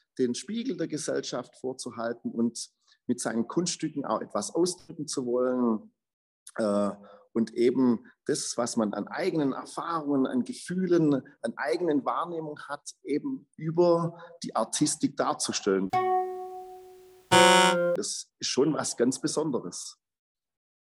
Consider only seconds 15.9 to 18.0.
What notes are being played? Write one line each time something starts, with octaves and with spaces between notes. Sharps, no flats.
F#4
F3 F#3